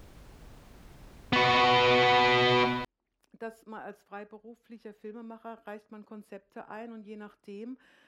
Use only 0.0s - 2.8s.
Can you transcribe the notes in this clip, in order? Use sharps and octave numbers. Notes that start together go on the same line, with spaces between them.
B3 F#4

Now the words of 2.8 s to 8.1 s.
dass man als freiberuflicher Filmemacher reicht man Konzepte ein und je nachdem,